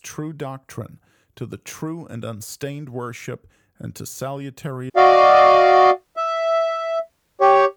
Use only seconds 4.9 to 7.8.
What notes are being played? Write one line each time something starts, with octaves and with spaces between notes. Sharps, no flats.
F#4 D5 D#5 F5
E5
G4 C#5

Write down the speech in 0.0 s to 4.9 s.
true doctrine, to the true and unstained worship, and to salutary